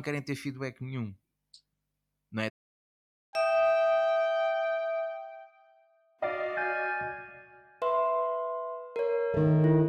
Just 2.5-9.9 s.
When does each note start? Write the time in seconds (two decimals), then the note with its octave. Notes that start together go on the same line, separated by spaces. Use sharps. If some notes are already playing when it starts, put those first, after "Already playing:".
3.35 E5 G5 D#6
6.22 F#4 D5 D#5 F5
6.57 G#5 F6 G6 A6
7.82 B4 E5 C6
8.96 A#4 C#5
9.34 D#3 A3
9.64 E4